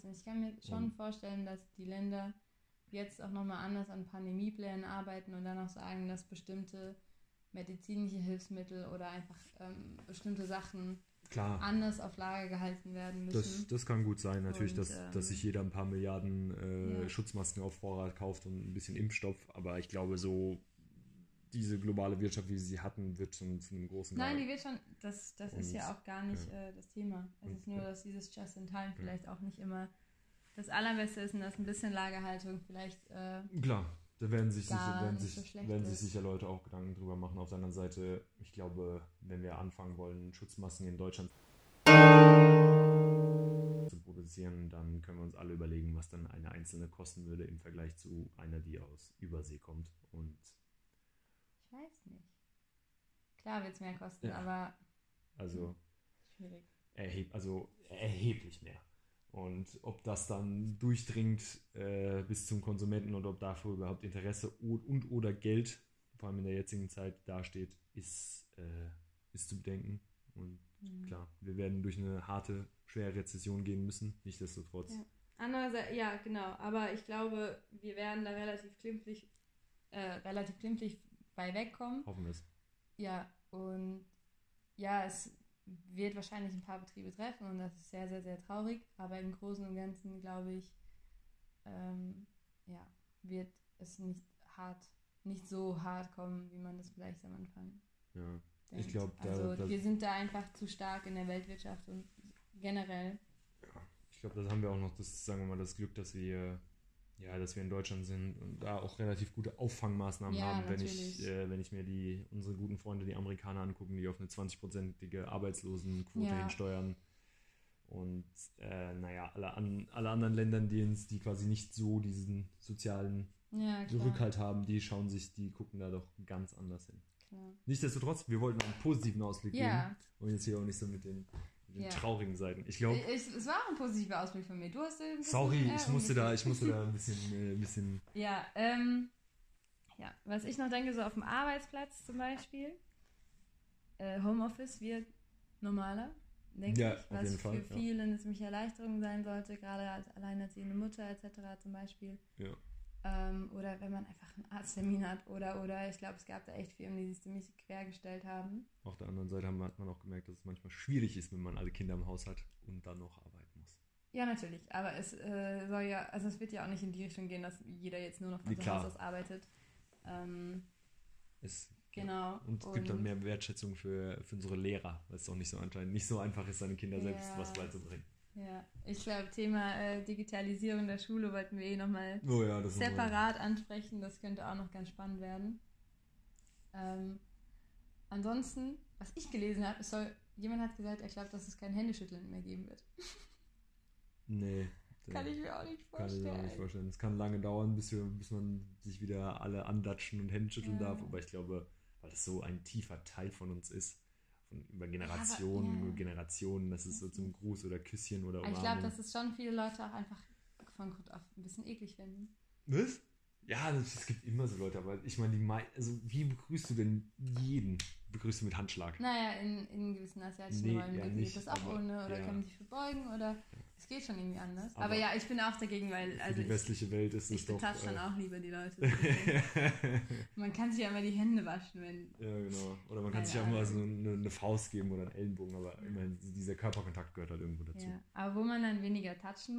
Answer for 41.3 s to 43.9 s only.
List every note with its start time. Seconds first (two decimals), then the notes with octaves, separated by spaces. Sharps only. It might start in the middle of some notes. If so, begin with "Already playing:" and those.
41.86 D3 D#3 D#4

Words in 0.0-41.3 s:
nicht. Ich kann mir schon Und- vorstellen, dass die Länder jetzt auch nochmal anders an Pandemieplänen arbeiten und dann auch sagen, dass bestimmte medizinische Hilfsmittel oder einfach ähm, bestimmte Sachen Klar, anders auf Lager gehalten werden müssen. das, das kann gut sein. Natürlich, Und, dass, ähm, dass sich jeder ein paar Milliarden äh, Ja. Schutzmasken auf Vorrat kauft und ein bisschen Impfstoff. Aber ich glaube, so diese globale Wirtschaft, wie sie sie hatten, wird schon zu einem großen Nein, die wird schon, das, das ist Und- ja auch gar nicht äh, das Thema. Es Und- ist nur, dass dieses Just in Time vielleicht auch nicht immer das Allerbeste ist und dass ein bisschen Lagerhaltung vielleicht äh, Klar, da werden sich, sicher, werden, sich, so werden sich ist. sicher Leute auch Gedanken drüber machen. Auf der anderen Seite, ich glaube, wenn wir anfangen wollen, Schutzmasken in Deutschland